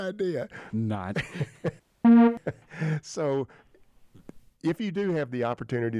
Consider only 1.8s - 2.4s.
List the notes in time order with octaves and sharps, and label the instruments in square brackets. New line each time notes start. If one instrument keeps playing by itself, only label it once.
[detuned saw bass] A#3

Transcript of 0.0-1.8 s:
idea. Not.